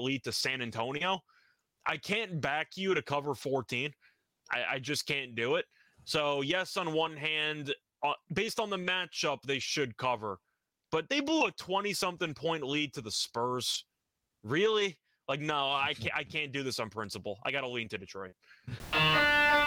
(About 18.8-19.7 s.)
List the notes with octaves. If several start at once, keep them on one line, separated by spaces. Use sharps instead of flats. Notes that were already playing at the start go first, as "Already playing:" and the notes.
D#3
D4
D4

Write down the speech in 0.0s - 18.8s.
lead to San Antonio. I can't back you to cover 14. I, I just can't do it. So yes, on one hand, uh, based on the matchup, they should cover, but they blew a 20 something point lead to the Spurs. Really? Like, no, I can't. I can't do this on principle. I got to lean to Detroit.